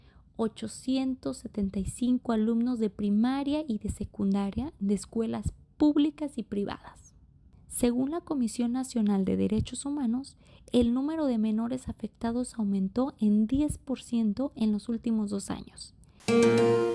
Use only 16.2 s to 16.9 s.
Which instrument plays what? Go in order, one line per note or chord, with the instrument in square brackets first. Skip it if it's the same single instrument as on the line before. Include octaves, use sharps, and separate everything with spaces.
[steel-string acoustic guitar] A#3
A#2
F4